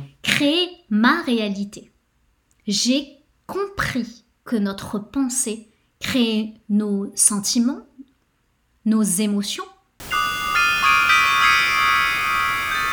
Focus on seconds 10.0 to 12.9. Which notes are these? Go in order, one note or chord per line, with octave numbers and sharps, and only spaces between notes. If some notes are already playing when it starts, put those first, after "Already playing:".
D6 D#6 F#6 C7 F7
D6 F6 A6 C7 D#7
C#6 D#6 G#6 D7 D#7
D#6 E6 G6 B6 D7 D#7
D#6 E6 G#6 C7 C#7 D#7
G6 A6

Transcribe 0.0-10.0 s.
créaient ma réalité. J'ai compris que notre pensée crée nos sentiments, nos émotions,